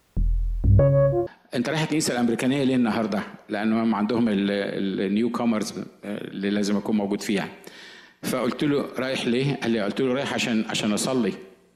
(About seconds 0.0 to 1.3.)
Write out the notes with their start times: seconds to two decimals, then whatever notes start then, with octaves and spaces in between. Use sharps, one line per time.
0.17 E1
0.64 B1 G2
0.79 C#3 C#5
0.92 C#5
1.12 F4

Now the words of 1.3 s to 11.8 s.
انت رايح الكنيسه الامريكانية ليه النهارده؟ لأنه هم عندهم ال newcomers اللي لازم اكون موجود فيها. فقلت له رايح ليه؟ قال لي قلت له رايح عشان عشان أصلي